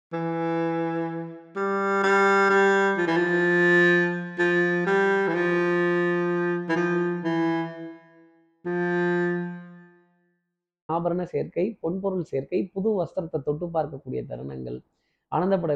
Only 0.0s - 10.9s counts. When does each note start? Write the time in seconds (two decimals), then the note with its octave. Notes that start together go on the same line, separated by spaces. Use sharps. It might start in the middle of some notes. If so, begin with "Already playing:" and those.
0.13 E3
1.56 G3
2.03 G3
2.50 G3
2.97 F3
3.07 E3
3.17 F3
4.39 F3
4.86 G3
5.28 E3
5.34 F3
6.69 E3
6.76 F3
7.24 E3
8.65 F3